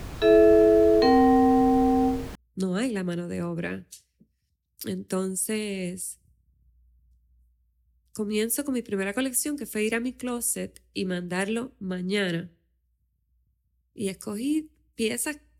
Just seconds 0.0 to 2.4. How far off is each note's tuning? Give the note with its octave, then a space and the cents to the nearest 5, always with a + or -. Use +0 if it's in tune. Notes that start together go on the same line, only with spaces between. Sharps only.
E4 +15 A4 -40 E5 +0
C4 +0 A#4 +0 G5 -40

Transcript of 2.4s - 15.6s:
no hay la mano de obra. Entonces, comienzo con mi primera colección, que fue ir a mi closet y mandarlo mañana. Y escogí piezas